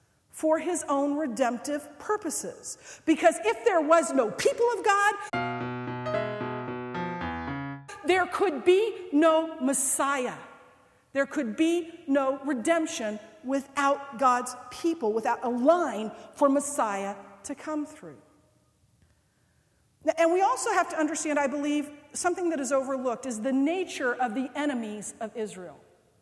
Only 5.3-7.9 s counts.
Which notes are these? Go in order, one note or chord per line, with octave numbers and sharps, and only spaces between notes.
B2 F5
B2
B2
D#5
G#3 E5
B2
B2
F3
E2
C#3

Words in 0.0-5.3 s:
for his own redemptive purposes. Because if there was no people of God,